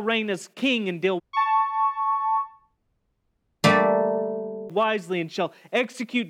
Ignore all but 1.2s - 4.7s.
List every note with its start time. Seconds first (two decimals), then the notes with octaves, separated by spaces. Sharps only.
1.33 A5 C#6
3.64 G3 A3 A#3 A4